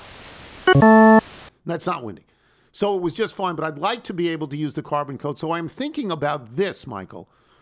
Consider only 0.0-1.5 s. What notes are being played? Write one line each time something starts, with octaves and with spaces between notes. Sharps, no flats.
F#4
C#3
A3